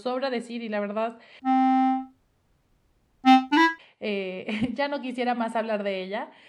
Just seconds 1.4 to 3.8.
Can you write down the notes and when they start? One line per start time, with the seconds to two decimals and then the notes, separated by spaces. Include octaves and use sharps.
1.44 C4
3.26 C4
3.52 D4
3.57 E4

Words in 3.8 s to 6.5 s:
eh, ya no quisiera más hablar de ella,